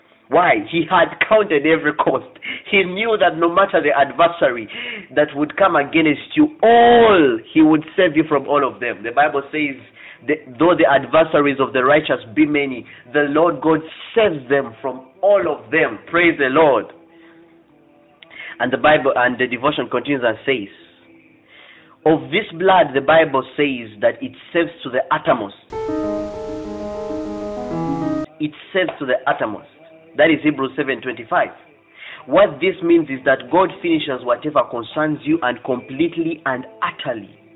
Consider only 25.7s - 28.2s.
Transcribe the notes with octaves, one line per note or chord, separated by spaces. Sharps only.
A4
D#4
G#3
G#3
A4
D#4
G#3
G#3
A4
D#4
G#3
G#3
B3
E3
C#3
D#4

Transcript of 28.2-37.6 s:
It saves to the uttermost. That is Hebrews 7:25. What this means is that God finishes whatever concerns you and completely and utterly.